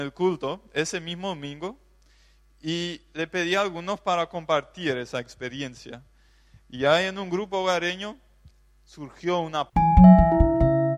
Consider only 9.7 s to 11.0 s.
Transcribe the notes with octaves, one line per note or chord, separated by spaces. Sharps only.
E3 G#5
F#3
E5
E3
E4
D3
C#3 E5